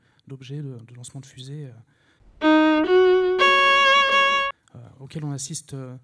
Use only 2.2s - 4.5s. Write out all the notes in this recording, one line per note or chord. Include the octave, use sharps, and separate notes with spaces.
D#4
F#4
C#5
C#5